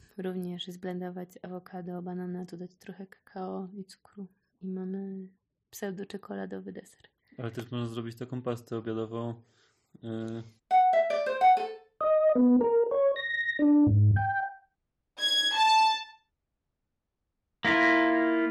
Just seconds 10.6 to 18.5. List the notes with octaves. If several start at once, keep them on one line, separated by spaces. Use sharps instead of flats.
F#5
E5
D5
C5
F#5
A4
D#5
B3
A#4
C#5
A#6
D4
G#2
G5
G#6
A5
A#3 E4 F4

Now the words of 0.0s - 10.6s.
również zblendować awokado, banana, dodać trochę kakao i cukru i mamy pseudo-czekoladowy deser. Ale też można zrobić taką pastę obiadową. Yy...